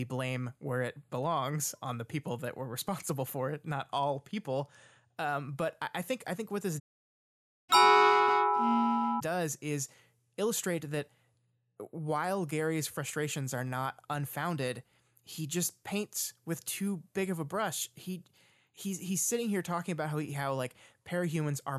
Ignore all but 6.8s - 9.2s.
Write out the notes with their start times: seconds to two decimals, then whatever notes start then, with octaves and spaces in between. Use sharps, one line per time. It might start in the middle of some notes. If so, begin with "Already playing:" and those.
7.72 F#4 G#4 G#5 B5 E6
8.57 A#3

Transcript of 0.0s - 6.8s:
blame where it belongs on the people that were responsible for it, not all people. Um, but I think I think what this